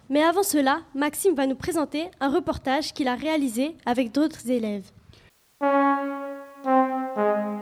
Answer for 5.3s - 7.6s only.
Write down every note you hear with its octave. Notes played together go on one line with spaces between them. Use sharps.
C#4
C4
G#3